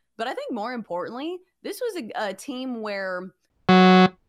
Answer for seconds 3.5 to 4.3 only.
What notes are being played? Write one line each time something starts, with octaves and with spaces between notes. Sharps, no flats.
F#3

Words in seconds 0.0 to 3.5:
But I think more importantly, this was a, a team where